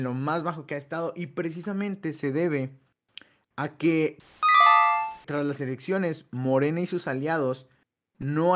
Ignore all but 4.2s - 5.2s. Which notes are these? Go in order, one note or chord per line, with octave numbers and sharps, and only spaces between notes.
D#6
B6
D6
F5
A5